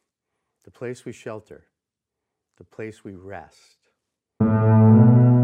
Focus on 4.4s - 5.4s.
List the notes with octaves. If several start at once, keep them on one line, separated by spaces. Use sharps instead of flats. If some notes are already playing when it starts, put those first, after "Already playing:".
Already playing: A2
B2